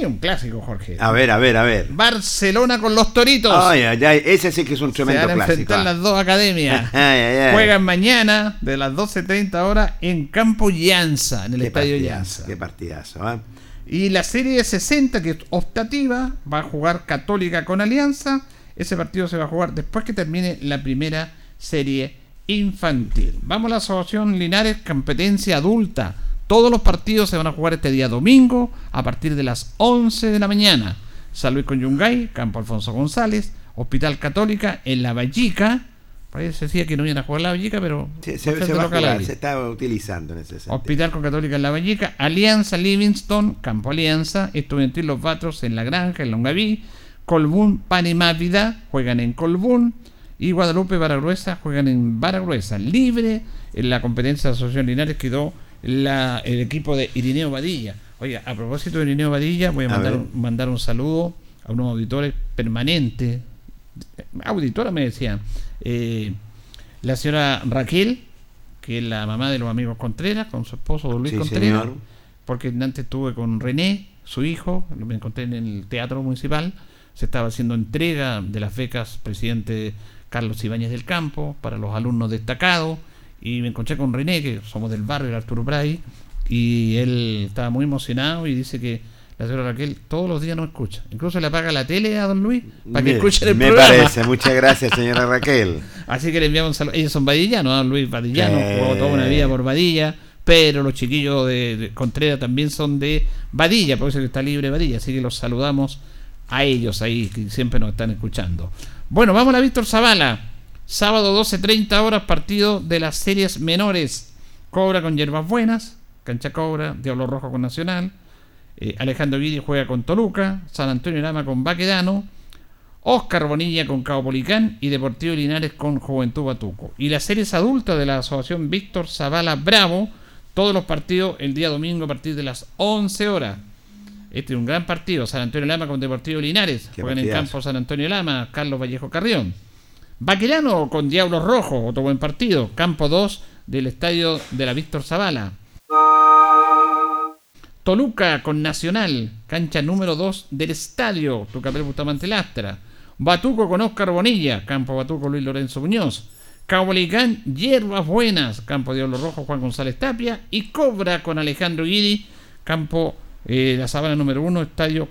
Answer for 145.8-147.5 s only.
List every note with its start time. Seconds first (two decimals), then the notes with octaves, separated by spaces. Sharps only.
145.90 D#4 A#4 G5 D#6